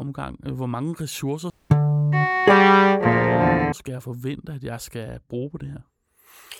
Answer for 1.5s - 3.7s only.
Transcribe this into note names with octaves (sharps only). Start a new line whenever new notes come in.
D3
F#4
G3 G#4 D5
D2 A#2 F3 A#3
E2 D3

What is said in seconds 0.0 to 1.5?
omgang. Hvor mange ressourcer